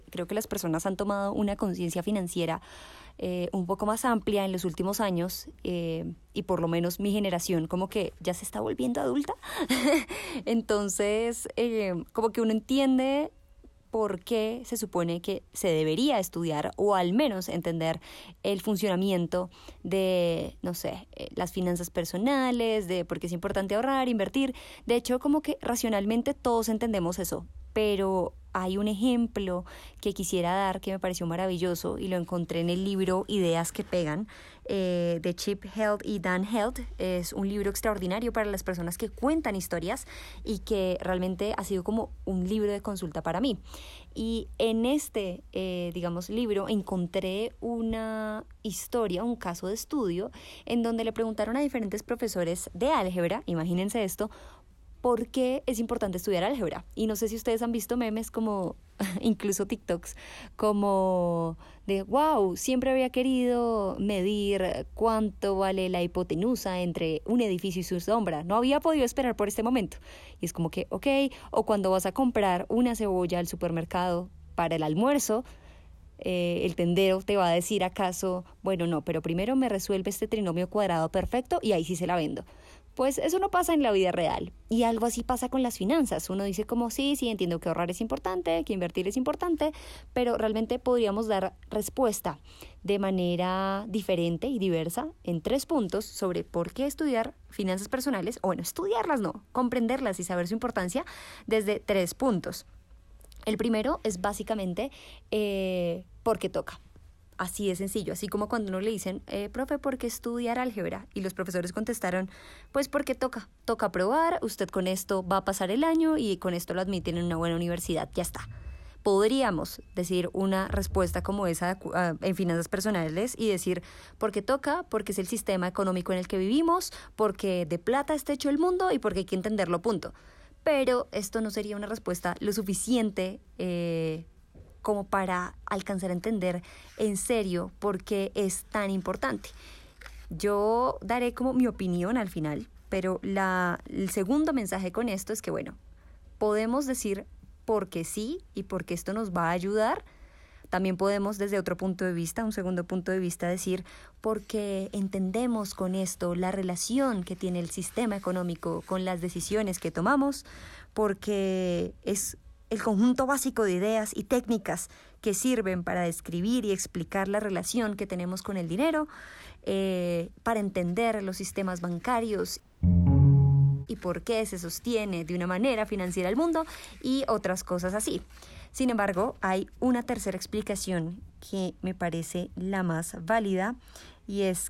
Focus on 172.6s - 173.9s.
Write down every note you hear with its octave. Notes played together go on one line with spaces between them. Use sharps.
F2
C#3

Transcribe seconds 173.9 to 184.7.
y por qué se sostiene de una manera financiera el mundo y otras cosas así. Sin embargo, hay una tercera explicación que me parece la más válida y es